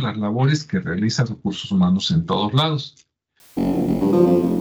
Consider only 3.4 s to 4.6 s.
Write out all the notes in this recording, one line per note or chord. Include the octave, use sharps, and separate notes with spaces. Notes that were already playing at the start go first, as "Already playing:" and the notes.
F#1
A#1
F#1
G2
F3
F2
F1